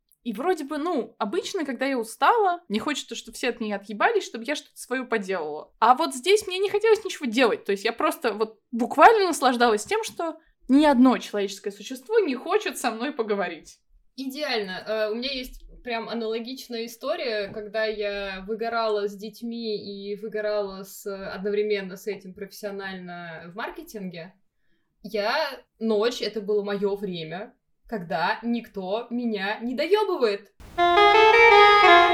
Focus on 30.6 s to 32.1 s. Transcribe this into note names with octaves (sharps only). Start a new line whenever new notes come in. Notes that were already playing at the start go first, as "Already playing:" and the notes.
F4
G#4
A4
A#4
G#4
F#4
F4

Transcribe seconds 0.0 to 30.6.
И вроде бы, ну, обычно, когда я устала, мне хочется, чтобы все от меня отъебались, чтобы я что-то свое поделала. А вот здесь мне не хотелось ничего делать. То есть я просто вот буквально наслаждалась тем, что ни одно человеческое существо не хочет со мной поговорить. Идеально. Uh, у меня есть прям аналогичная история, когда я выгорала с детьми и выгорала с, одновременно с этим профессионально в маркетинге. Я ночь, это было мое время, когда никто меня не доебывает.